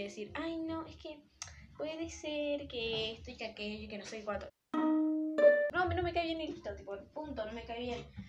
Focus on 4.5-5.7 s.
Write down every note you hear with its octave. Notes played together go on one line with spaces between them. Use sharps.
D#4
D5